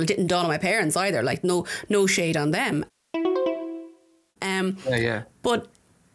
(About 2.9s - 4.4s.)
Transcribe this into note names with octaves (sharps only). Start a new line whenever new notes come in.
E4
F#4
C5
E4